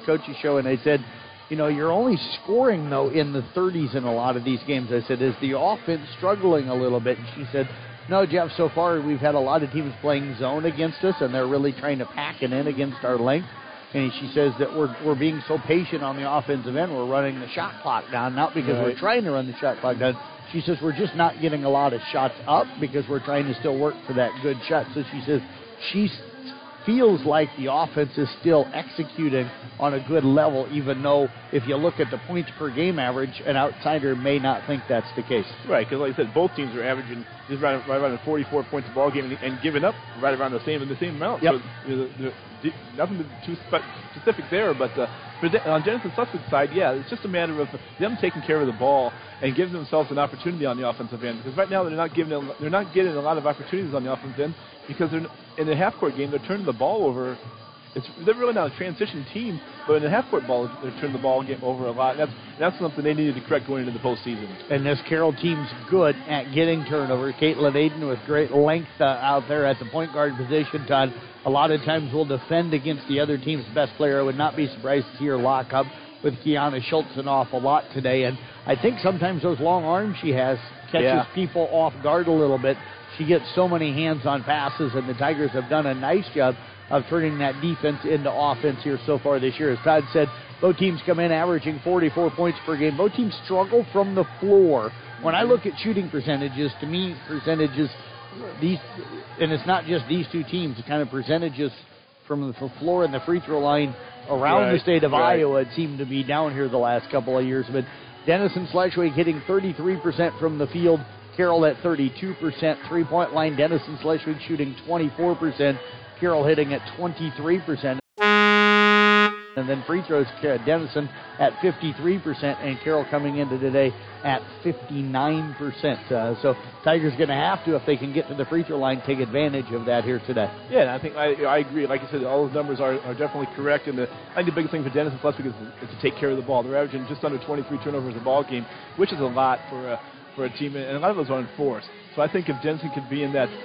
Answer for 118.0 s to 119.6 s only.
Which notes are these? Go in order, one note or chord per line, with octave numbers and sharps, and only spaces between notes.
G#3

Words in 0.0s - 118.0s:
coaching show, and I said, you know, you're only scoring though in the 30s in a lot of these games. I said, is the offense struggling a little bit? And she said, no, Jeff. So far, we've had a lot of teams playing zone against us, and they're really trying to pack it in against our length. And she says that we're we're being so patient on the offensive end, we're running the shot clock down, not because right. we're trying to run the shot clock down, she says, We're just not getting a lot of shots up because we're trying to still work for that good shot. So she says, She feels like the offense is still executing on a good level, even though if you look at the points per game average, an outsider may not think that's the case. Right, because like I said, both teams are averaging just right, right around 44 points a ball game and, and giving up right around the same in the same amount. Yep. So, you know, the, the, nothing too specific there, but uh, for De- on Denison Sussex side, yeah, it's just a matter of them taking care of the ball and giving themselves an opportunity on the offensive end. Because right now they're not giving they're not getting a lot of opportunities on the offensive end because they're in the half court game they're turning the ball over. It's they're really not a transition team, but in the half court ball they're turning the ball game over a lot. That's that's something they needed to correct going into the postseason. And this Carroll team's good at getting turnover. Caitlin Aiden with great length uh, out there at the point guard position. Todd, a lot of times will defend against the other team's best player. I would not be surprised to see her lock up with Kiana Schultz an awful lot today. And I think sometimes those long arms she has catches Yeah. people off guard a little bit. She gets so many hands on passes, and the Tigers have done a nice job of turning that defense into offense here so far this year. As Todd said, both teams come in averaging 44 points per game. Both teams struggle from the floor. When I look at shooting percentages, to me, percentages these, and it's not just these two teams. It's kind of percentages from the floor and the free throw line around the state of right. Iowa. It seemed to be down here the last couple of years, but Denison Schleswig hitting 33% from the field. Carroll at 32%. Three point line, Denison Schleswig shooting 24%. Carroll hitting at 23%.